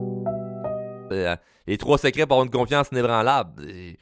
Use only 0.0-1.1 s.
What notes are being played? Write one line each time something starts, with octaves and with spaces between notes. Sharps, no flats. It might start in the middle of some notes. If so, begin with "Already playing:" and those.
Already playing: B2 G3
E5
D#5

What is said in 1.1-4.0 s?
les trois secrets pour avoir une confiance inébranlable.